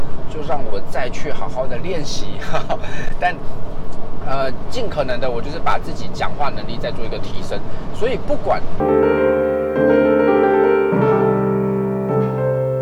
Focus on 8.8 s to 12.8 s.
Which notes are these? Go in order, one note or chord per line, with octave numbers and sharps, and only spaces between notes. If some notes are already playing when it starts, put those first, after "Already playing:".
Already playing: D#2 D3 A3 G4 C5
A4
A#4
C5
D#2 D3 A3 C4 C5
A#4
A4
A#4
G4
A4
G4
A4
A#4
C2 C3 D#3 G3 A#4
A4
G4
A4
C2 C3 G3 C4 A4
C5